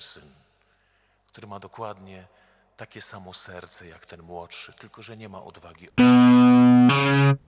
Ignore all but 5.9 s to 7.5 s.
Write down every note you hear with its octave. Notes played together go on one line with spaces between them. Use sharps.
B2
C#3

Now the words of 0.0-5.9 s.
syn, który ma dokładnie takie samo serce jak ten młodszy, tylko że nie ma odwagi